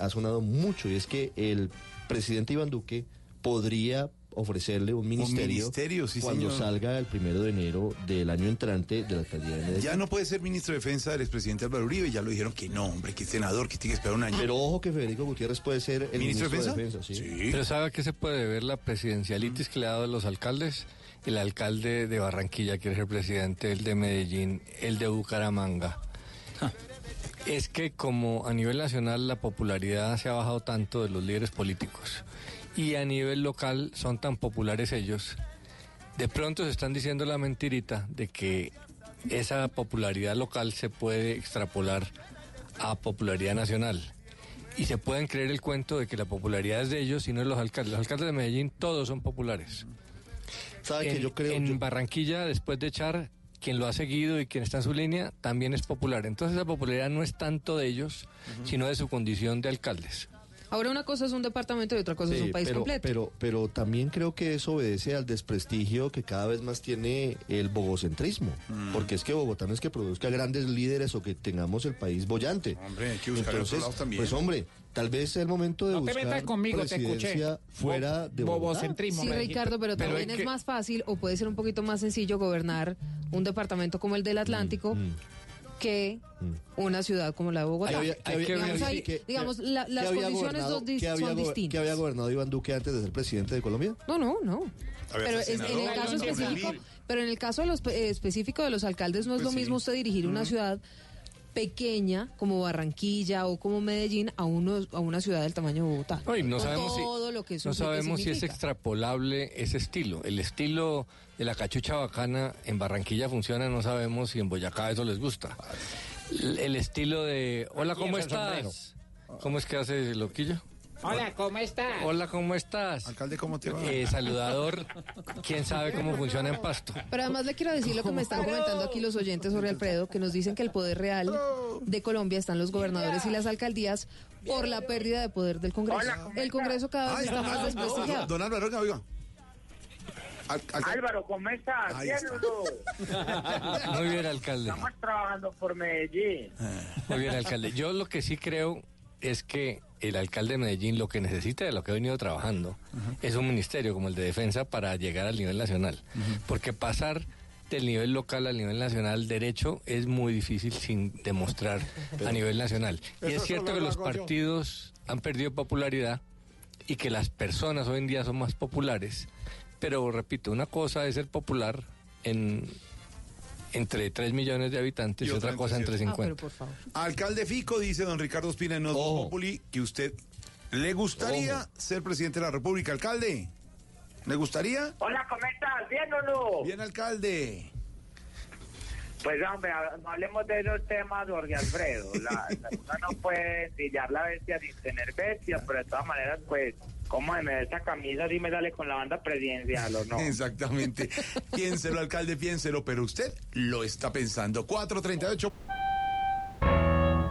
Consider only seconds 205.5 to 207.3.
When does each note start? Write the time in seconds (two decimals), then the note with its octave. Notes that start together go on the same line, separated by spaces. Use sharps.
205.70 G5
206.62 B1 E2 C#5